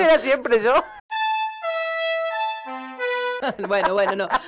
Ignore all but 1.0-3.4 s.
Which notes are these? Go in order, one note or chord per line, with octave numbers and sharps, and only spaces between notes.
A5
E5
A5
C4
B4